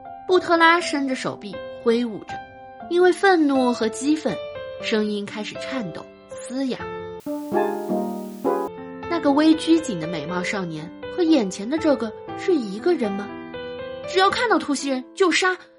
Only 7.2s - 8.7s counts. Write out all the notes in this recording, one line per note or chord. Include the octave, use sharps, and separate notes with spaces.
D4
G#3 D#4 F4 G4 G#5 A5
G3 A#3 D#4 F4
C#4 F4 G4 G#4 B4